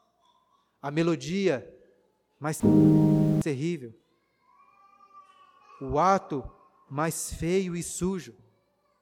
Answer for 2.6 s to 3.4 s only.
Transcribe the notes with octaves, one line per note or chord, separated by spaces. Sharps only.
G#2 D#3 G3 A#3 D#4